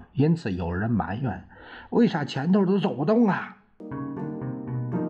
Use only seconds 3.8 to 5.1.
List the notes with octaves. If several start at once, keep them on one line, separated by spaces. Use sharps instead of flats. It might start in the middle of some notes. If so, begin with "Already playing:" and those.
Already playing: G3 A#3 D#4
C#3
D3 G3 A#3 D#4
C3
B2
F3 G3 A#3 D#4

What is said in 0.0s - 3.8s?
因此有人埋怨：为啥前头都走不动啊？